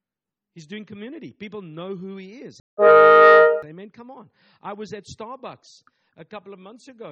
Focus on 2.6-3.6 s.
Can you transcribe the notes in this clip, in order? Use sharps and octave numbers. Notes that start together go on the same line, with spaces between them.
G#3 A#4 D#5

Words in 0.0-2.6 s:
He's doing community. People know who he is.